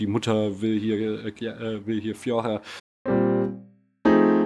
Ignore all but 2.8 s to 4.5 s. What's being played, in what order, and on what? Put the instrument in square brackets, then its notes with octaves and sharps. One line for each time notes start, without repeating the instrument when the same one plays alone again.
[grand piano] A#2 G3 C4
F3 A3 C4 D#4 G#4